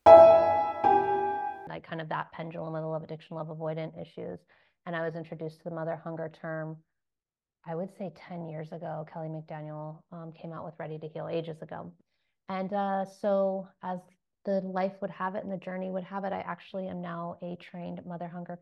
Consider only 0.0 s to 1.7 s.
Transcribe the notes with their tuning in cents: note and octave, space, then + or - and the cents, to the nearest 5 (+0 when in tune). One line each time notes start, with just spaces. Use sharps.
E5 +0 G#5 +0
G4 -5 G#5 -10